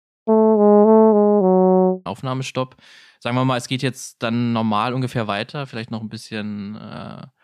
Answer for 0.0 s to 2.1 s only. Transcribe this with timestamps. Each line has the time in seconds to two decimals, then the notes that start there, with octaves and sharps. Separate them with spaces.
0.28 A3
0.56 G#3
0.85 A3
1.12 G#3
1.41 F#3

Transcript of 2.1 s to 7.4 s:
Aufnahmestopp. Sagen wir mal, es geht jetzt dann normal ungefähr weiter, vielleicht noch ein bisschen äh,